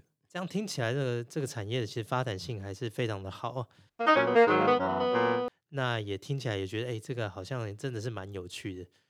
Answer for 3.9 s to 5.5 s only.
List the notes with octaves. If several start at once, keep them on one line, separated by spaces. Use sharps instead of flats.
A#3
D#4
A#2 F#3 C#4
B3
A#3
G#2 D#3 F#3 G#3
A#3
B3
F#2 E3 C#4
B3
B3
A#2 F#3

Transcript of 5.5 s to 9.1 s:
那也听起来也觉得，哎，这个好像真的是蛮有趣的。